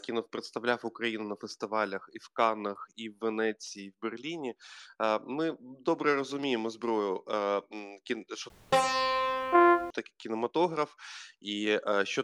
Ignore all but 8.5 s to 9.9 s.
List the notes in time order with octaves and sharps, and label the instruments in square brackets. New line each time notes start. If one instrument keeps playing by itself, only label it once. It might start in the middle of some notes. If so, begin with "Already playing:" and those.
[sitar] C4
[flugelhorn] F4